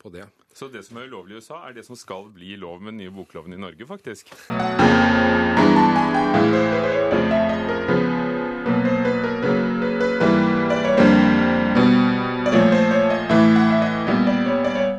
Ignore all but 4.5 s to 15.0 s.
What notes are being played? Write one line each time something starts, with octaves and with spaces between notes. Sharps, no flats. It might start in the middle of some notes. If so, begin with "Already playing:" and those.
Already playing: B2 F#3 A3
F#5
F2 C#3 F3 A#3 G5
G2 E3 G#3 B3 A#5
A5
G#5
G5
A2 E3 G#3 F5
C5
B4
C5
C#5
F2 C#3 F3 A3 D5
E5
D#5
A#4
C#3 F3 G#3 B3 B4
B2 F#3 A#3 B4
C5
B4
A#4
C#3 F#3 A#3 B4
B4
B4
G#2 E3 G3 A#3 B4
D5
C#5
F2 D3 G3 A#3 C5
B2 G3 B3
D5
A#2 F3 A3 C#5
C5
C#5
D#5
A2 E3 A3 E5
F#5
E5
D#5
A#2 G3 B3 D#5
D5
C#5
D5
C#5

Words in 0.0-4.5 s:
på det. Så det som er ulovlig i USA, er det som skal bli lov med den nye bokloven i Norge, faktisk?